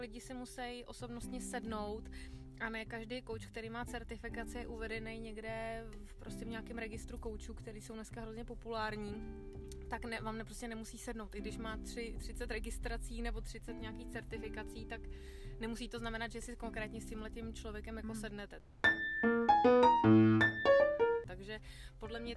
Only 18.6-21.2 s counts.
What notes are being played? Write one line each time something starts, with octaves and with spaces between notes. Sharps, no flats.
A6
A#3
G#5
B3
A#5
A2
A6
C#5
D5
A#4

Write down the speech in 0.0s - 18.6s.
lidi si musí osobnostně sednout, a ne každý kouč, který má certifikaci, je uvedený někde v, prostě v nějakém registru koučů, který jsou dneska hrozně populární, tak ne, vám ne, prostě nemusí sednout. I když má tři, 30 registrací nebo 30 nějakých certifikací, tak nemusí to znamenat, že si konkrétně s tím letím člověkem jako hmm. sednete.